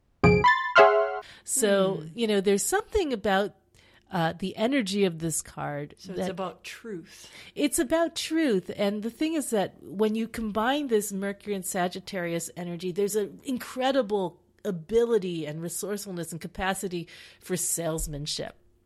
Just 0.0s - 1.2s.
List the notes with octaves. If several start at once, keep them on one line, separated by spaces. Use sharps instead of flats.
C#2 F#2 B2 F3 G#4 D7
B5 C6 A6
G#4 C#5 E5 F#5 C6 F6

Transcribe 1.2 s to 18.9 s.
So, you know, there's something about uh, the energy of this card. So it's about truth. It's about truth. And the thing is that when you combine this Mercury and Sagittarius energy, there's an incredible ability and resourcefulness and capacity for salesmanship.